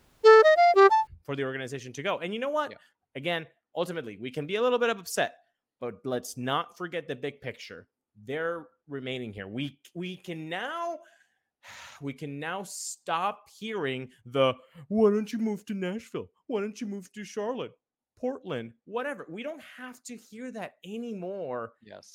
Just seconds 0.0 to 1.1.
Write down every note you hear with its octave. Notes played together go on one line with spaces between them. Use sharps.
A4
D#5
F5
G4
A5